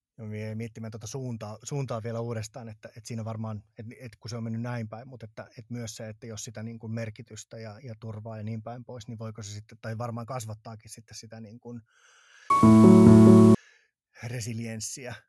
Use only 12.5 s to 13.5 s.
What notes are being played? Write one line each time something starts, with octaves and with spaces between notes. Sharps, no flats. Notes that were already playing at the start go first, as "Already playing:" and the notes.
Already playing: C#6
A2
F#3
A2
F#3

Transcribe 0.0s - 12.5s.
miettimään tuota suuntaa, suuntaa vielä uudestaan, että, että siinä varmaan, että, että kun se on mennyt näin päin, mutta että, että myös se, että jos sitä niin kuin merkitystä ja, ja turvaa ja niin päin pois, niin voiko se sitten, tai varmaan kasvattaakin sitten sitä niin kuin